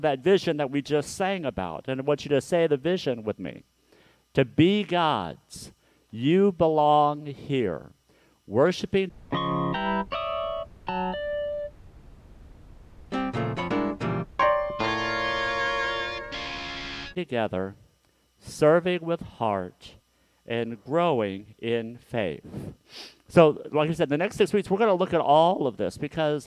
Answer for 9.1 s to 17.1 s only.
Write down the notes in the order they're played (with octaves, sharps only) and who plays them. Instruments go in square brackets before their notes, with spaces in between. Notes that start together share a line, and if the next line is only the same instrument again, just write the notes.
[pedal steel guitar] C#3 F3 D#5 C6 C#6
G3 E4 B4 G5 A#5
C#5 D5 E5 D#6
F#3 A5
D5
[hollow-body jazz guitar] G3 C4 G4
A#2 C#3 F3 A3
F2 F3 C#5 B5
G3 G#3 D4 E4 F#4 A#4
A#2 C#3 E3 F3 G3
[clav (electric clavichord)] C#5 G5 A#5 [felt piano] D5 C6
[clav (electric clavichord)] A2 [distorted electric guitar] F4 [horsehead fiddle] A#4 C#5
[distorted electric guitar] C#4 F4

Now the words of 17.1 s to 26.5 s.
together, serving with heart, and growing in faith. So, like I said, the next six weeks, we're going to look at all of this because